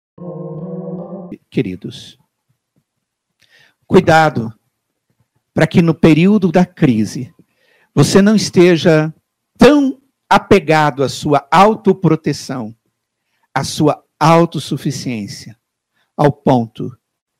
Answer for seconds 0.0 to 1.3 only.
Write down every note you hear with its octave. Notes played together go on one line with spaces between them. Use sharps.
D#3 F3
E3 F#3
F3 G3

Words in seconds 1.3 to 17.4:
queridos, cuidado para que no período da crise você não esteja tão apegado à sua autoproteção, à sua autossuficiência, ao ponto